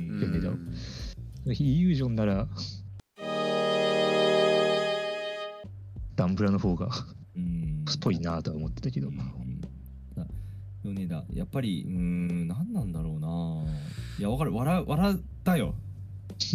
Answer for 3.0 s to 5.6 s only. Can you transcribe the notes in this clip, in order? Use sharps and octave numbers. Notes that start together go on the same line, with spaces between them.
D#2 G3 G#4 D#5